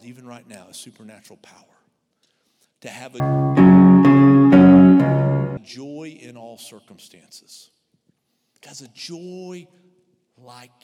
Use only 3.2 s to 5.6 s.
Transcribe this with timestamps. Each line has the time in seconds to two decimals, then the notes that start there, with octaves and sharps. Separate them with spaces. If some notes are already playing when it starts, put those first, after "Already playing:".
Already playing: C#2
3.57 C#3 F#3
4.05 C#3
4.52 F#3 C#4
5.00 C#2